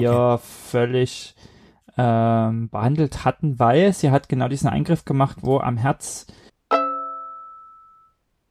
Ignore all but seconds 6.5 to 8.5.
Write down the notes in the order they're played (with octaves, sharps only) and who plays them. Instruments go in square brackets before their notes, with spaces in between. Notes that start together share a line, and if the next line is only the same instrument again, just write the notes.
[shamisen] C#4 C5 E5 [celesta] E6